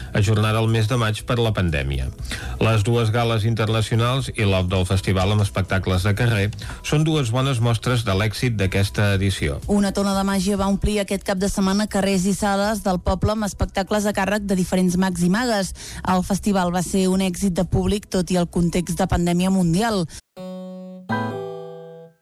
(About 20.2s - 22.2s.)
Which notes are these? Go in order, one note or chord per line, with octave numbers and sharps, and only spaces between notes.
F#3
A2 B3 G#4 B5 G6
E3 G4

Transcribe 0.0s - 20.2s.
ajornada el mes de maig per la pandèmia. Les dues gales internacionals i l'off del festival amb espectacles de carrer són dues bones mostres de l'èxit d'aquesta edició. Una tona de màgia va omplir aquest cap de setmana carrers i sales del poble amb espectacles a càrrec de diferents mags i magues. El festival va ser un èxit de públic tot i el context de pandèmia mundial.